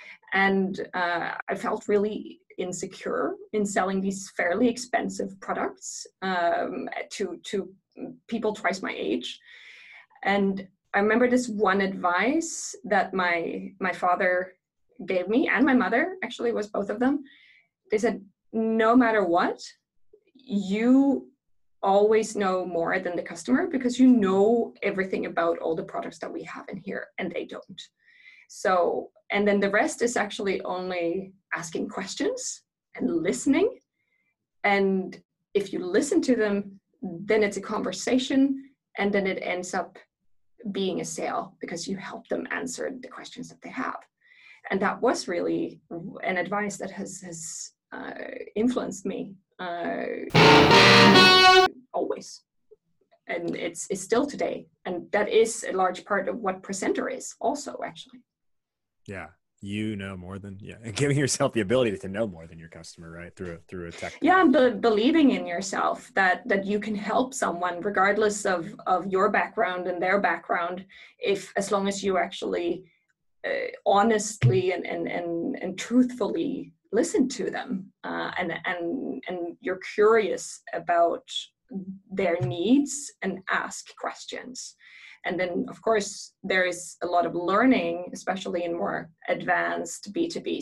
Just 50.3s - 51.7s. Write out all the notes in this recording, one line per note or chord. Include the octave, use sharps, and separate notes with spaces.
E2 A3
G3 A#4
F#4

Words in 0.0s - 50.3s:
and uh, I felt really insecure in selling these fairly expensive products um, to to people twice my age. And I remember this one advice that my my father gave me and my mother actually was both of them. They said, no matter what, you always know more than the customer because you know everything about all the products that we have in here and they don't. So, and then the rest is actually only asking questions and listening. And if you listen to them, then it's a conversation and then it ends up being a sale because you help them answer the questions that they have. And that was really an advice that has, has uh, influenced me uh,